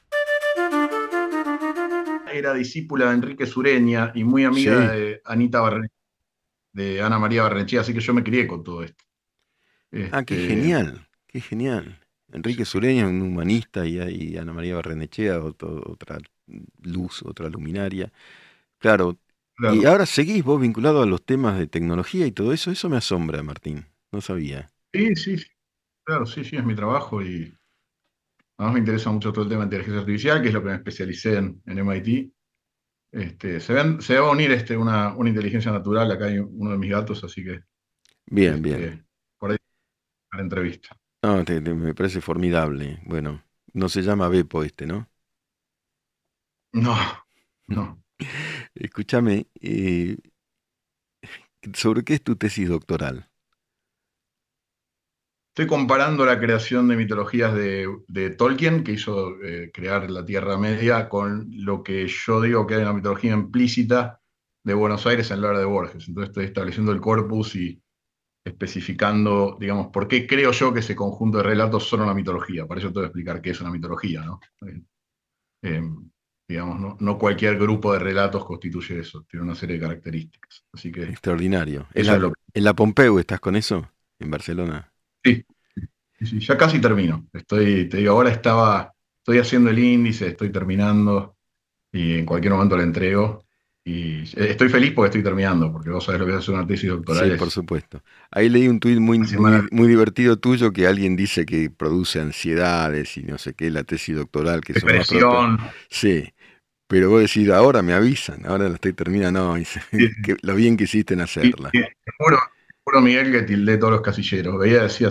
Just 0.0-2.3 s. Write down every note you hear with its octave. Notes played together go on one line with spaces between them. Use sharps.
D5
D5
D5
F4
D4
A4
F4
D#4
D4
D#4
F4
F4
D#4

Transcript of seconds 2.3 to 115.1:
era discípula de Enrique Sureña y muy amiga de Anita Barrenechea, de Ana María Barrenechea, así que yo me crié con todo esto. ah, qué este, genial, qué genial. Enrique Sureña, un humanista, y, Ana María Barrenechea, otra luz, otra luminaria. Claro. Y ahora seguís vos vinculado a los temas de tecnología y todo eso, eso me asombra, Martín. No sabía. Sí, sí, claro, sí, sí, es mi trabajo y Además me interesa mucho todo el tema de inteligencia artificial, que es lo que me especialicé en, MIT. Este, se, se, va a unir este, una, inteligencia natural, acá hay uno de mis gatos, así que... Bien, este, bien. Por ahí, la entrevista. No, me parece formidable. Bueno, no se llama Bepo este, ¿no? No, no. Escúchame, eh, ¿sobre qué es tu tesis doctoral? Estoy comparando la creación de mitologías de, Tolkien, que hizo eh, crear la Tierra Media, con lo que yo digo que hay una mitología implícita de Buenos Aires en la obra de Borges. Entonces estoy estableciendo el corpus y especificando, digamos, por qué creo yo que ese conjunto de relatos son una mitología. Para eso te voy a explicar qué es una mitología, ¿no? Eh, em, digamos, no, cualquier grupo de relatos constituye eso, tiene una serie de características. Así que, Extraordinario. ¿En la, ¿En la Pompeu estás con eso? ¿En Barcelona? Sí, ya casi termino. Estoy, te digo, ahora estaba, estoy haciendo el índice, estoy terminando y en cualquier momento lo entrego. Y estoy feliz porque estoy terminando, porque vos sabés lo que es hacer una tesis doctoral. Sí, por supuesto. Ahí leí un tuit muy, muy, divertido tuyo que alguien dice que produce ansiedades y no sé qué, la tesis doctoral. que Depresión. Sí, pero vos decís, ahora me avisan, ahora la estoy terminando, no, lo bien que hiciste en hacerla. Sí, Puro Miguel que tildé todos los casilleros. Veía, decía,